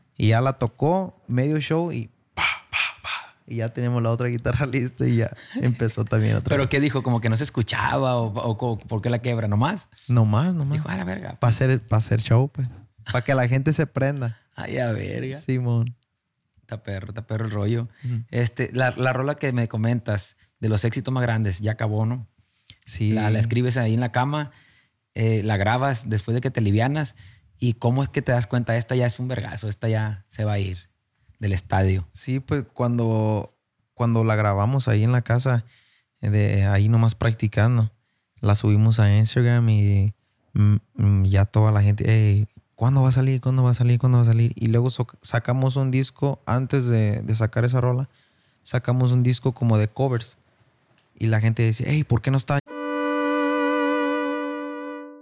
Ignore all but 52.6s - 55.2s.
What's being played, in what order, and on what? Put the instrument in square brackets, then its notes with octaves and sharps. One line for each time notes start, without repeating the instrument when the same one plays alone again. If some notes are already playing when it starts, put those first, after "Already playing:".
[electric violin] D4 B4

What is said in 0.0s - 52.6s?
Y ya la tocó medio show y pa, pa, pa. Y ya tenemos la otra guitarra lista y ya empezó también otra. ¿Pero qué dijo? ¿Como que no se escuchaba o, o- o por qué la quebra? ¿Nomás? Nomás, nomás. Dijo, a la verga. Para hacer, para hacer show, pues. Para que la gente se prenda. Ay, a verga. Simón. Está perro, está perro el rollo. Este, la, la rola que me comentas de los éxitos más grandes, ya acabó, ¿no? Sí. La, la escribes ahí en la cama, eh, la grabas después de que te livianas. ¿Y cómo es que te das cuenta? Esta ya es un vergazo, esta ya se va a ir del estadio. Sí, pues cuando, cuando la grabamos ahí en la casa, eh, de ahí nomás practicando, la subimos a Instagram y mm, ya toda la gente, "Ey, ¿cuándo va a salir? ¿Cuándo va a salir? ¿Cuándo va a salir? Y luego so- sacamos un disco, antes de, de sacar esa rola, sacamos un disco como de covers. Y la gente decía, hey, ¿por qué no está?